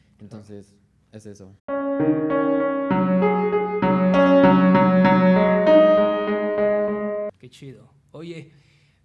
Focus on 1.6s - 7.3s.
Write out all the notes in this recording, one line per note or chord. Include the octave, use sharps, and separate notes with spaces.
C#4
D#3
C#4
C#4
F#3
G#4
G#4
F#3
C#4
F#3
F#3
F#3
G#3
D#4
G#3
G#3
G#3
G#3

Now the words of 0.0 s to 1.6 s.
entonces es eso.